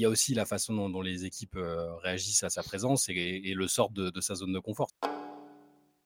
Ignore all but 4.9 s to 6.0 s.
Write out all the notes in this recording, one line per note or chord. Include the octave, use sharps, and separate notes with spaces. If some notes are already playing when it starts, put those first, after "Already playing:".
D3 F#3 G#3